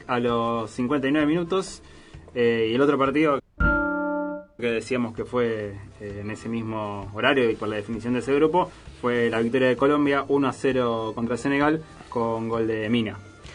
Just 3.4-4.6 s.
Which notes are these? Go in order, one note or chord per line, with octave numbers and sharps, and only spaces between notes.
F#3 D4 E4 F6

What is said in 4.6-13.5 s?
que decíamos que fue eh, en ese mismo horario y por la definición de ese grupo fue la victoria de Colombia 1 a 0 contra Senegal con gol de Mina.